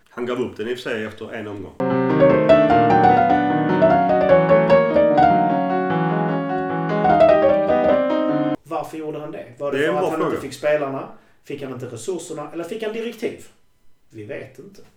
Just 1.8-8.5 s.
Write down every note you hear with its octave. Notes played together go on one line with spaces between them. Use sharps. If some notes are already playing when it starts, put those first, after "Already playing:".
Already playing: C3 F#3 C5
C3
D#3
C#5
A3 C5
D4 E5
A#2 F5
F#3 G5
F#5
B3
F5
D4 F#5
D#3
F#3
E5
C#4 F5
F#4 D#5
D5
E3 C#5
A3 C#5
A#3 C#5
D#4
D5
D3
F#5
F5
F#3
C#4
F#4
E3
G#3
C#4
F#4
E3
G#3
F#5
D#4 F5
E5
G4 D#5
C#5
G3 D5
B3 D#5
D#5
C4 D5
D#4
D3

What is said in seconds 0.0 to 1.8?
Han gav upp den i och för sig efter en omgång.